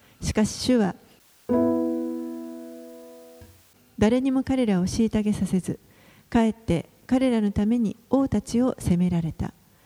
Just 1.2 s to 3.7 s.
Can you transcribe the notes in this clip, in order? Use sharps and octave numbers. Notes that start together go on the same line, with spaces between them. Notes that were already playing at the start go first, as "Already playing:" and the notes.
B3 E4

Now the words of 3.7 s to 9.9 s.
誰にも彼らを虐げさせずかえって彼らのために王たちを責められた